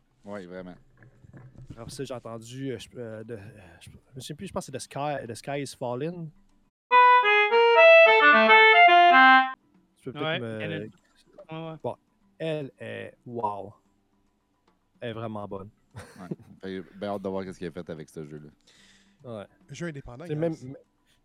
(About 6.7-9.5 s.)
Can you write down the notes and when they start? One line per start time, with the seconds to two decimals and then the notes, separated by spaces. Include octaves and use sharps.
6.92 B4
7.24 G#4
7.51 A#4
7.76 E5
8.07 A4
8.22 D4
8.33 A3
8.49 A4
8.74 F5
8.88 F4
9.12 C4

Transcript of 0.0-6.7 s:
Oui, vraiment. Après ça, j'ai entendu, euh, je, euh, de, je, je me souviens plus, je pense que c'est The Sky, The Sky is Falling.